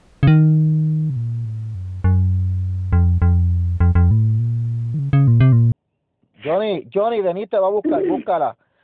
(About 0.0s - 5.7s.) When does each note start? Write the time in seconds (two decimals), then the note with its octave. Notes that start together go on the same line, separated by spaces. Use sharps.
0.23 C#3
0.27 D#3
1.10 C3
1.16 A#2
1.45 A2
1.75 F#2
2.04 F#2
2.93 F2
3.22 F2
3.80 F2
3.95 F2
4.11 A2
4.39 A#2
4.94 D#3
4.99 C#3
5.13 C#3
5.28 A#2
5.40 C3
5.52 A#2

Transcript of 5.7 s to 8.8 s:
Johnny, Johnny, Denis te va a buscar, búscala.